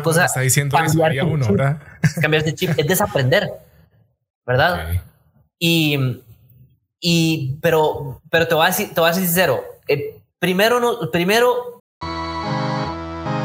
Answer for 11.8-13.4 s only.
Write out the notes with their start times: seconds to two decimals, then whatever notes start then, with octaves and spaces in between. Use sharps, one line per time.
12.01 E2 B5 C#6
12.43 C3 D#3 G#3
12.84 E2
13.25 C3 D#3 G#3